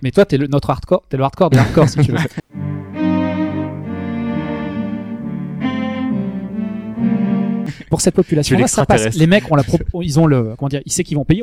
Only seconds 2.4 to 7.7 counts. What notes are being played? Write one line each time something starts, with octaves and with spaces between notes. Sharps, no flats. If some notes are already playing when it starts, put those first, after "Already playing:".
G2 D3 G3
G2 F#3 C4 D#4
G2 D3 G3
F#2 D3 F#3 A#3 D4
D#2 D#3 G3
A2 G3
D2 D3 F#3
G2 F#3 A3 C4
D2 C3 F#3 G3
A2 G3 A3
D2 C3 F#3 G3 A#3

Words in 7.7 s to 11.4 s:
Pour cette population-là, ça passe. Les mecs, on la pro- ils ont le, comment dire, ils savent qu'ils vont payer,